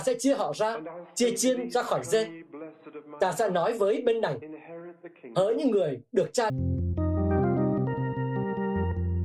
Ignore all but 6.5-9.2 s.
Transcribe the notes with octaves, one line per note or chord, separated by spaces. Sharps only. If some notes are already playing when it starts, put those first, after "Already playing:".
Already playing: C3
F2
F2
F2 D#4
G3
G4
C3
F4
G3 D#4
C3
A#4
C3
C3
G3
G3
F2
F2